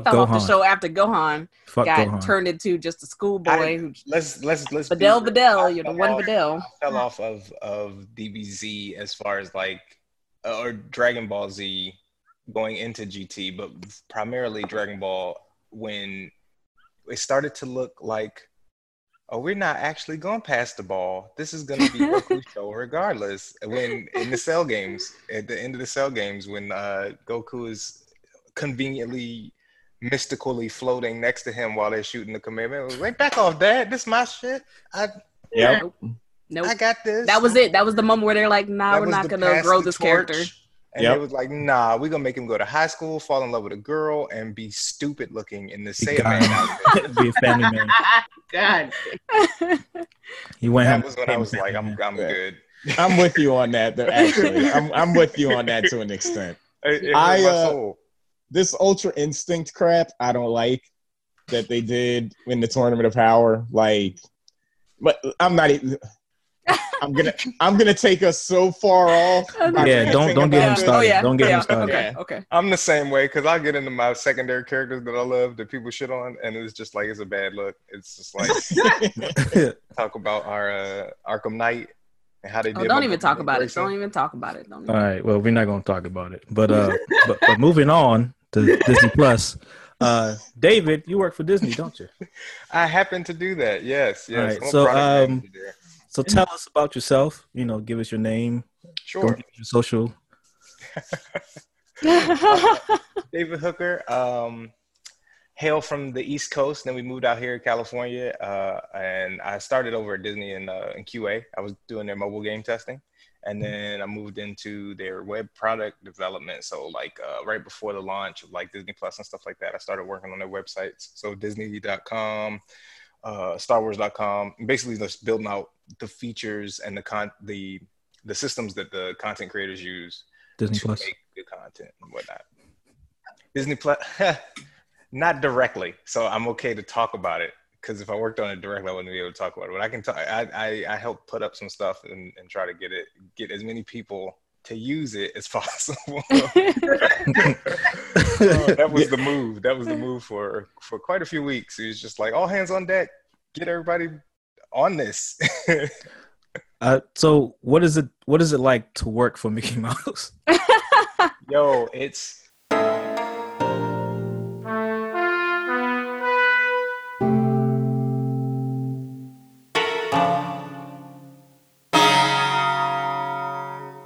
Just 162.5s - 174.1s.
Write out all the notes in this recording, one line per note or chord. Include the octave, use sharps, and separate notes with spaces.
A2 G#3 C#4 A4 E5 D#6
A#3
A#2 F3 A3 D4 G4 A#4 C5
A3
F4
B3
B4
C3 A3 G4
F#4 A4 A#4 E5 F#5
C#3 F3 D4
C#3 F#3 D#4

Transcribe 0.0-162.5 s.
fell off the show after Gohan Fuck got Gohan. turned into just a schoolboy who let's let's let's. be Videl. Videl, you're the one off- Videl. I fell off of of DBZ as far as like uh, or Dragon Ball Z going into GT, but primarily Dragon Ball when it started to look like, oh, we're not actually going to pass the ball. This is going to be Goku's show regardless. When in the cell games, at the end of the cell games, when uh, Goku is conveniently mystically floating next to him while they're shooting the Kamehameha. was like, back off, Dad. This is my shit. I Yep. Nope. I got this. That was it. That was the moment where they're like, "Nah, That we're not gonna grow this torch. character." And Yep. it was like, nah, we're gonna make him go to high school, fall in love with a girl, and be stupid looking in the same Saiyan Man. Be a family man. God. He went home. That was when I was like, I'm, I'm Yeah. good. I'm with you on that. Though, actually, I'm I'm with you on that to an extent. It, it I, my uh. This Ultra Instinct crap, I don't like that they did in the Tournament of Power. Like, but I'm not. even I'm gonna I'm gonna take us so far off. Yeah, don't don't get him started. Oh yeah. Don't get yeah. him started. Okay. Okay. I'm the same way because I get into my secondary characters that I love that people shit on, and it's just like it's a bad look. It's just like talk about our uh, Arkham Knight and how they Oh, did. don't even talk with about it. Don't even talk about it. Don't. All Even. right. Well, we're not going to talk about it. But uh, but, but moving on to Disney Plus. Uh, David, you work for Disney, don't you? I happen to do that. Yes, yes. Alright, I'm so, um, manager there. So tell us about yourself. You know, give us your name, sure. your social. David Hooker. Um, hail from the East Coast. Then we moved out here in California, uh, and I started over at Disney in, uh, in QA. I was doing their mobile game testing, and then I moved into their web product development. So like uh, right before the launch of like Disney Plus and stuff like that, I started working on their websites. So Disney.com, uh, StarWars.com, basically just building out the features and the con the the systems that the content creators use Disney to Plus. make good content and whatnot. Disney Plus, not directly, so I'm okay to talk about it. Because if I worked on it directly, I wouldn't be able to talk about it. But I can talk. I I, I help put up some stuff and, and try to get it get as many people to use it as possible. That was the move. That was the move for for quite a few weeks. It was just like all hands on deck. Get everybody on this. Uh, so what is it? What is it like to work for Mickey Mouse? Yo, it's